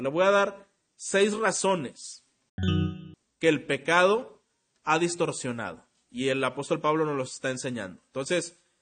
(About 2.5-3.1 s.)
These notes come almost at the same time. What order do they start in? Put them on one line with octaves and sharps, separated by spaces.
F#2 F#3 D#3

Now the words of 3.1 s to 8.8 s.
que el pecado ha distorsionado. Y el apóstol Pablo nos los está enseñando. Entonces,